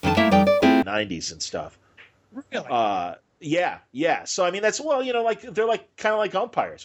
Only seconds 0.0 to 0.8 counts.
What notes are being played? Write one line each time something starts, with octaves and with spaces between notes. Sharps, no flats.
F2 D#3 F4 A5
A3 A#3 E4 E5
F2 G3 D#4 D5 G5
D5
A3 C4 E4 F4 G#4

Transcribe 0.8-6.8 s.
90s and stuff. Really? Uh, yeah, yeah. So I mean, that's well, you know, like they're like kind of like umpires.